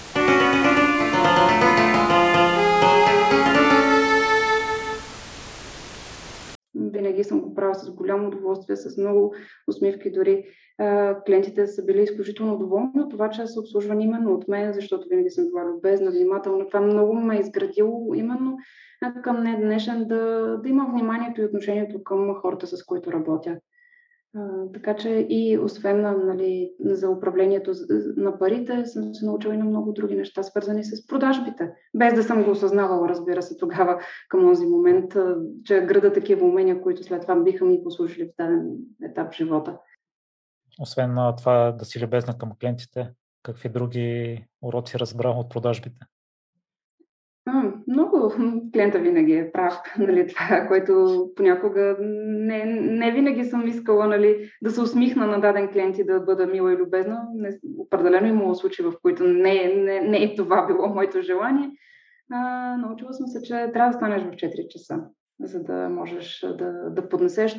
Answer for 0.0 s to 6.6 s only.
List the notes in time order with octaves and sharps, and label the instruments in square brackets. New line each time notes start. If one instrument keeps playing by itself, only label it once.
[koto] D4 [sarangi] F#4
[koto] C#4
B3
C#4
[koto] D4 [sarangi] F4
[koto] D4
A3
F#3
F3
F#3
A3
[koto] B3 [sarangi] F4
[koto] A3
G#3
[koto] F3 [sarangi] F4
[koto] F3
[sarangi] G#4
[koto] F#3
A3
C#4
F4
[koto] D4 [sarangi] A4
[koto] C#4